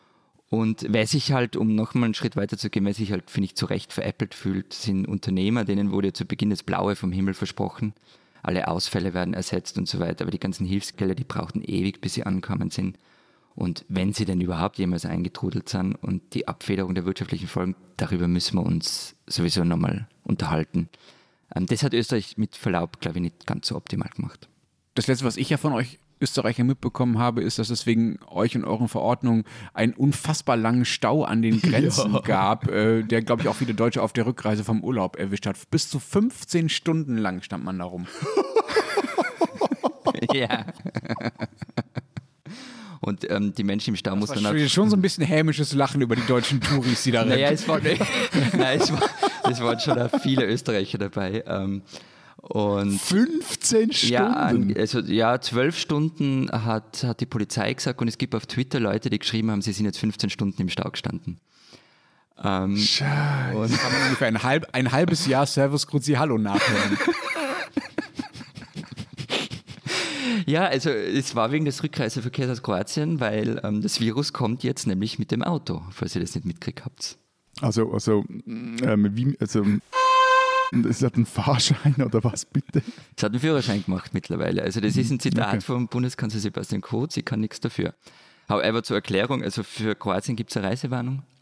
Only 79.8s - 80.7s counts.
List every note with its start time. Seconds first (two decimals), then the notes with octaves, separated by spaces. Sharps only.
79.95 C5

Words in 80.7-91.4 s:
es hat einen Fahrschein oder was bitte? Es hat einen Führerschein gemacht mittlerweile. Also das ist ein Zitat Okay. vom Bundeskanzler Sebastian Kurz, ich kann nichts dafür. However, zur Erklärung, also für Kroatien gibt es eine Reisewarnung